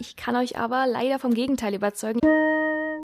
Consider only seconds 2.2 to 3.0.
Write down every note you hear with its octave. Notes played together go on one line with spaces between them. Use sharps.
D#4 D#5